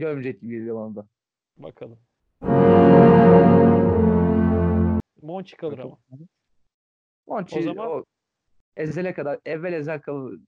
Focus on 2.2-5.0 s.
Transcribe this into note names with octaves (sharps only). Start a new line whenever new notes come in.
G2 C#3 F3 F#3 A#3
F2 A3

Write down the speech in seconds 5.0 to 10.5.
Monchi kalır ama. Monchi o zaman o, ezele kadar evvel ezel kalır